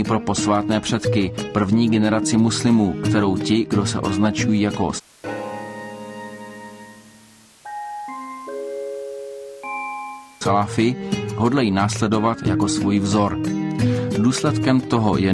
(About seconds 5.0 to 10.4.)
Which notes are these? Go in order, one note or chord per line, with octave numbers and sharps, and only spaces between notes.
A2 D3 G#3 B4 C5 G#5 A#5
F5 G#5 G6 A#6
C4 C6 C7
E4 G#4 C#5 G6
C4 G#5 C6 D7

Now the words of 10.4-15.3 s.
salafy, hodlejí následovat jako svůj vzor. Důsledkem toho je